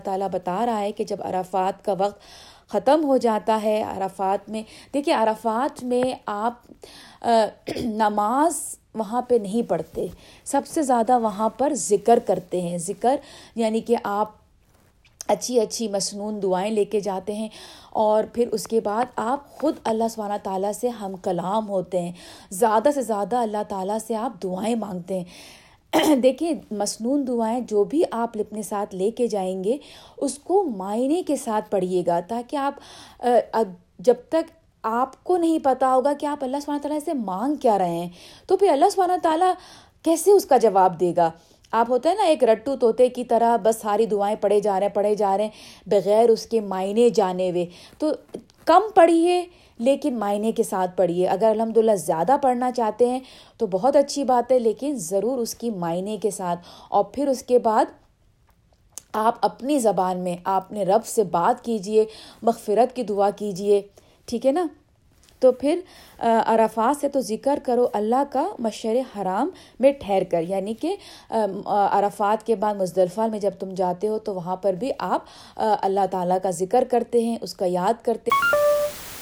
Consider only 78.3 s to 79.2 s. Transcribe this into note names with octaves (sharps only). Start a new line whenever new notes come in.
C#6
F6
D5